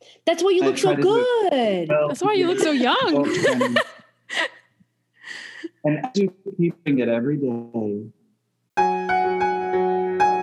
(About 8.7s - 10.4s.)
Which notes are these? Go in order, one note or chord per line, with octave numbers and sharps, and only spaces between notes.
F#3 G#5
F#5
F#3
G#5
F#3
F#3 G#5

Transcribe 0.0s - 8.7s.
That's why you look so try to do good. That's why you look so young. and, and as you keep doing it every day,